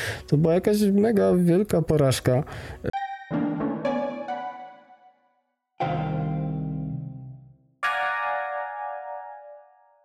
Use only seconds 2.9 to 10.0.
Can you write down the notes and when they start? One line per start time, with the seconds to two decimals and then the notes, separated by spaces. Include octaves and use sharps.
2.93 G5 A#6
3.31 D3 E3 G#3 A#3 D4
3.60 D#3 E3 A3 C#4
3.85 B3 C#5 D5 G#5
4.28 F#5 B5
5.80 C2 D#3 C5 F5 G5
7.83 D5 F5 F#5 G#5 A#5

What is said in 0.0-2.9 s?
To była jakaś mega wielka porażka.